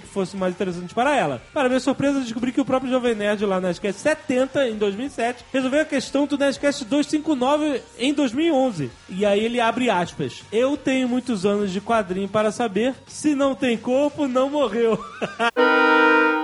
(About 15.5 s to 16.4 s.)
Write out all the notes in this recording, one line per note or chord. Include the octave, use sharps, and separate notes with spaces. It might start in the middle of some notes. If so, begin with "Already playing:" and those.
C4 D#4 A#4 B4